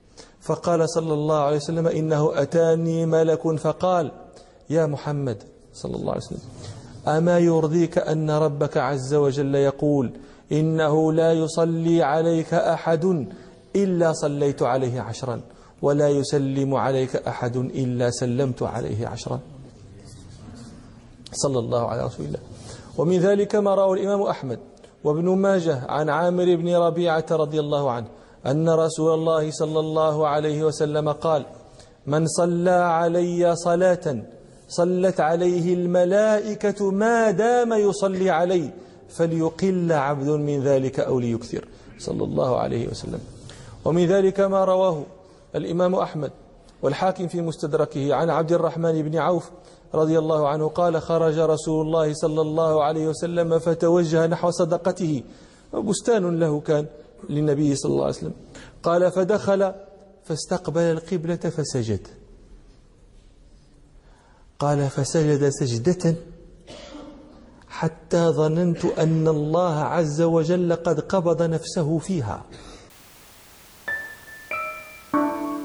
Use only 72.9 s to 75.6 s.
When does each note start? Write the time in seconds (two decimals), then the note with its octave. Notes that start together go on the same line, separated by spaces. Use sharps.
73.88 A6
74.51 D#5 E6 D7
75.14 D4 E4 C#6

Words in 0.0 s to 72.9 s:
فقال صلى الله عليه وسلم إنه أتاني ملك فقال يا محمد صلى الله عليه وسلم أما يرضيك أن ربك عز وجل يقول إنه لا يصلي عليك أحد إلا صليت عليه عشرا ولا يسلم عليك أحد إلا سلمت عليه عشرا. صلى الله على رسول الله. ومن ذلك ما رواه الإمام أحمد وابن ماجه عن عامر بن ربيعة رضي الله عنه أن رسول الله صلى الله عليه وسلم قال من صلى علي صلاة صلت عليه الملائكة ما دام يصلي علي فليقل عبد من ذلك أو ليكثر. صلى الله عليه وسلم. ومن ذلك ما رواه الإمام أحمد والحاكم في مستدركه عن عبد الرحمن بن عوف رضي الله عنه قال خرج رسول الله صلى الله عليه وسلم فتوجه نحو صدقته بستان له كان للنبي صلى الله عليه وسلم. قال فدخل فاستقبل القبلة فسجد. قال فسجد سجدة حتى ظننت أن الله عز وجل قد قبض نفسه فيها.